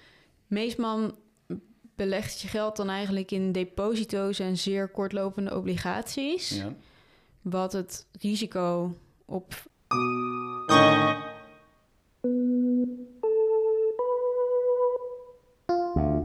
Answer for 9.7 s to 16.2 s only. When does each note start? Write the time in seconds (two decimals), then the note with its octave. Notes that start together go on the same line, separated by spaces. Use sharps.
9.91 B2 D6 D#6
10.69 A2 D3 D#3 C#4 D#5 C#6 D#6 G6
12.24 B3
13.23 A4
13.99 B4
15.69 F4
15.96 D2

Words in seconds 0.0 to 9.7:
Meesman belegt je geld dan eigenlijk in deposito's en zeer kortlopende obligaties. Ja. Wat het risico op